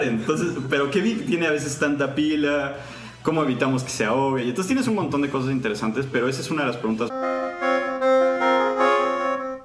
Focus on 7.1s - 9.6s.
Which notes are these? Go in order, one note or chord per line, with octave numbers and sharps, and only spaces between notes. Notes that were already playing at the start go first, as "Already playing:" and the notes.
Already playing: C4
F4 D#5
F4
C4 C#5
C4
C4 C5
F4
C4 A#4
G#4
F4 C#5
C4
C4
C4